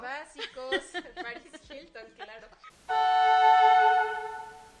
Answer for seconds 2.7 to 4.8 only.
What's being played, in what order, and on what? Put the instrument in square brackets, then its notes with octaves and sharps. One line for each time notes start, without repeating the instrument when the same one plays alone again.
[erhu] A4 [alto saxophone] F#5